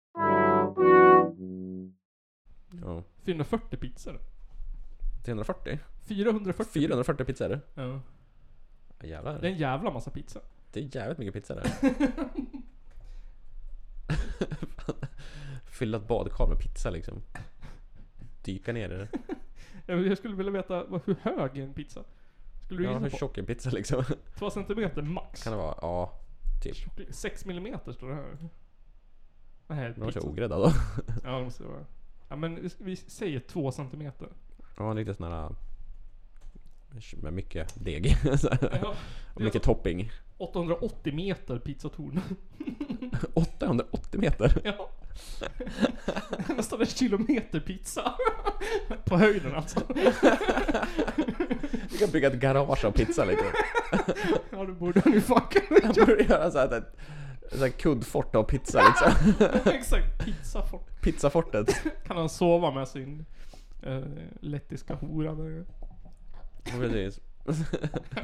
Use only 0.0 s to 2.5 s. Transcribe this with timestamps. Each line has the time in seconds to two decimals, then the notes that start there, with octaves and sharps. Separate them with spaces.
0.17 G2 D3 F#3 E4
0.77 F#2 E3 B3 D4 F#4
1.37 F#2